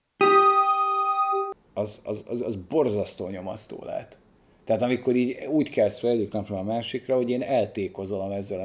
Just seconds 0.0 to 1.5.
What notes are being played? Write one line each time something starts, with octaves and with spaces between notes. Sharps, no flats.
G4 D#6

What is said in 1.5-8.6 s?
az, az, az, az borzasztó nyomasztó lehet. Tehát amikor így úgy kezd fel egyik napra a másikra, hogy én eltékozolom ezzel a